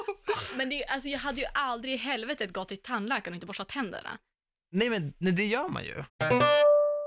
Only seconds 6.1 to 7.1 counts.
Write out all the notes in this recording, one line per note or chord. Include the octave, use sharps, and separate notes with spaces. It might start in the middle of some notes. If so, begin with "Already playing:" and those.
D#3
B3
D4